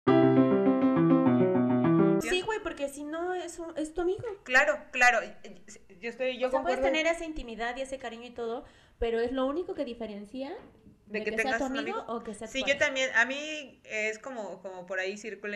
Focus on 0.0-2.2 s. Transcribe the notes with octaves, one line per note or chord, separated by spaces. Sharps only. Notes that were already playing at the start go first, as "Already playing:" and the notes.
C3 E4 G4
C3
C4
G3
C4
C4
E3
C4
B2
F#3
B2
B2
E3
G3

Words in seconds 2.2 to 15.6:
Pues sí, güey, porque si no es, un- es tu amigo. Claro, claro. Yo estoy, yo o sea, puedes tener esa intimidad y ese cariño y todo, pero es lo único que diferencia De de, que que, sea tengas tu un amigo, amigo. o que sea tu Sí, yo también, a mí es como, como por ahí circula